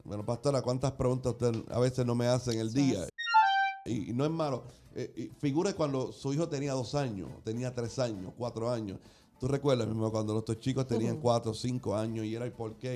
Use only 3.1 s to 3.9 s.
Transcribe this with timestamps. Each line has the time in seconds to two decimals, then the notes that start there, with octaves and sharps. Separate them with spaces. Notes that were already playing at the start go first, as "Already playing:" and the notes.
3.18 A#6
3.26 F6
3.34 A5
3.42 G5